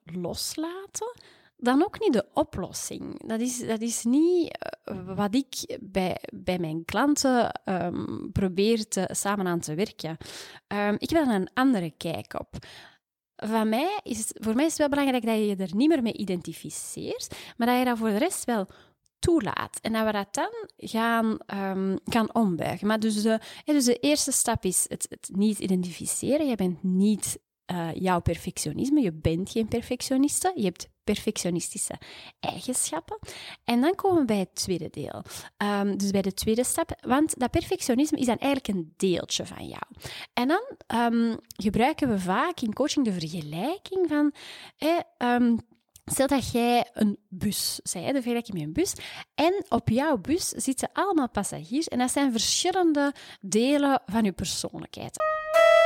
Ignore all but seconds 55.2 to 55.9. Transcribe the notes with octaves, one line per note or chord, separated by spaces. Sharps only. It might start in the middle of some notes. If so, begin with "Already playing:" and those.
Already playing: D#5
E5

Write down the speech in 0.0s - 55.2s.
loslaten dan ook niet de oplossing. Dat is, dat is niet uh, wat ik bij, bij mijn klanten um, probeer te, samen aan te werken. Um, ik er een andere kijk op. van mij is, voor mij is het wel belangrijk dat je je er niet meer mee identificeert, maar dat je dat voor de rest wel toelaat. En dat we dat dan gaan, um, gaan ombuigen. Maar dus de, dus de eerste stap is het, het niet identificeren. Je bent niet uh, jouw perfectionisme. Je bent geen perfectioniste. Je hebt perfectionistische eigenschappen. En dan komen we bij het tweede deel. Um, dus bij de tweede stap. Want dat perfectionisme is dan eigenlijk een deeltje van jou. En dan um, gebruiken we vaak in coaching de vergelijking van... Eh, Stel dat jij een bus, zei de met een bus, en op jouw bus zitten allemaal passagiers en dat zijn verschillende delen van je persoonlijkheid,